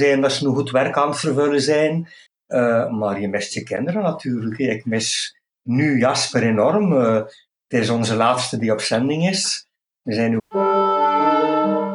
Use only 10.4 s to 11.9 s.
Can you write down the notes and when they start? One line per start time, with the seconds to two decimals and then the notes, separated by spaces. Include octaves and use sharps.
10.54 G3 A4
10.76 G3
10.97 D4
11.19 D#3
11.41 D#3
11.62 G3